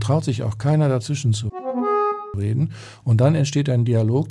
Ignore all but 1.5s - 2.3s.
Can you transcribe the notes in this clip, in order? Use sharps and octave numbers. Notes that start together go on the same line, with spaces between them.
F#4
C4
B3
G#4